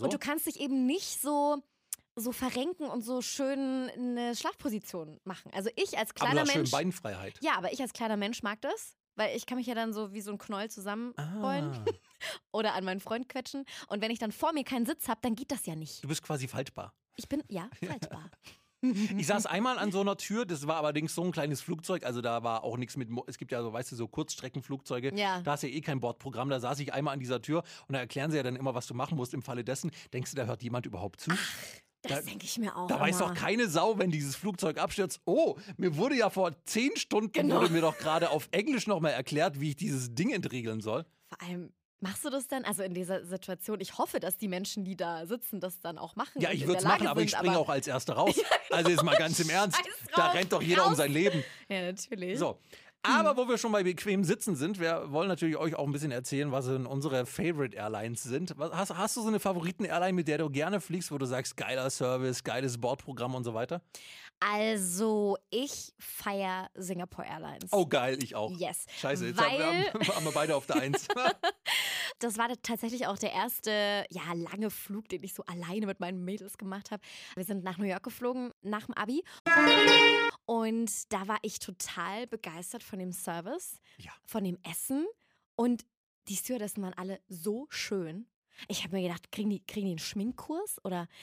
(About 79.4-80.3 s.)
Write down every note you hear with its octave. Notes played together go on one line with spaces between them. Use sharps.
E4
D4
A#4
G#4
A#4